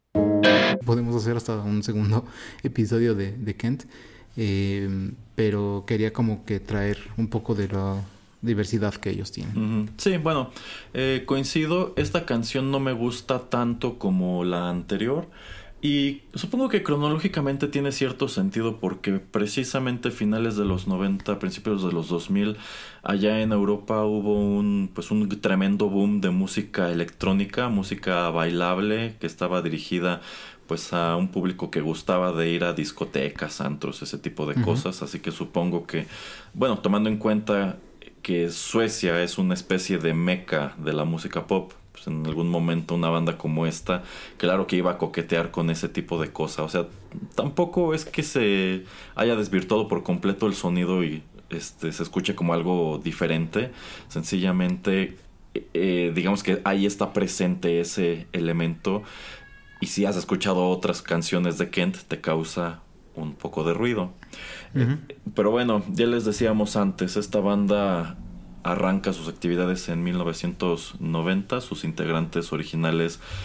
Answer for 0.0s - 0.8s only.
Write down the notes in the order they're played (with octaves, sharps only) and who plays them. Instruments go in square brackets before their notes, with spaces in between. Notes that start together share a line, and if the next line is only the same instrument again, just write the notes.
[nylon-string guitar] G#2 A3 G#4 [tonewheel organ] D#4
[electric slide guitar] G3 A#3 E4 [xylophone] C5 G6